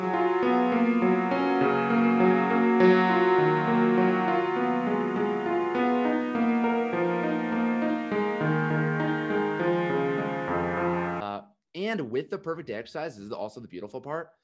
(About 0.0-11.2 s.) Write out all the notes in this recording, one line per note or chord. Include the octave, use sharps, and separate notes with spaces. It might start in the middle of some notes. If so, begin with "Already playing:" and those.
Already playing: F#3 F4 G#4
F4
B3
A#3
F#3
C#4
C#3
A#3
F#3
A#3
F#3
F4
D#3
A#3
F#3
F4
B3
G#3
G#3
F4
B3
D#4
A#3
A#4
F3
D#4
A#3
D#4
G#3
D#3
D#3
D#4
G#3
F3
C#3
G#3
F2
F3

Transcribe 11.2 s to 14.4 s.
uh, and with the perfect day exercise is also the beautiful part.